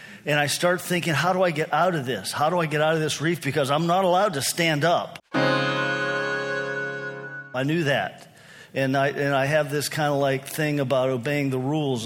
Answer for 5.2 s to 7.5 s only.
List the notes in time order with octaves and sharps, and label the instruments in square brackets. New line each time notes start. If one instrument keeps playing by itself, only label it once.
[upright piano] C#3 C4 D#4 [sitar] F3 G#3 [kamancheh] C#5 [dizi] F#6